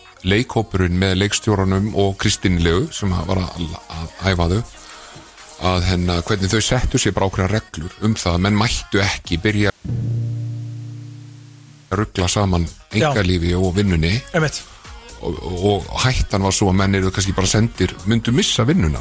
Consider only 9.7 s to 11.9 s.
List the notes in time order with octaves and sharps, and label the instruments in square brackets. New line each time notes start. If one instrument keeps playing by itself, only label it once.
[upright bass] A#2 D3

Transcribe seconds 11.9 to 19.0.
að ruggla saman engalífi og vinnunni. Og, og, og hættan var svo að menn eru kannski bara sendir myndu missa vinnuna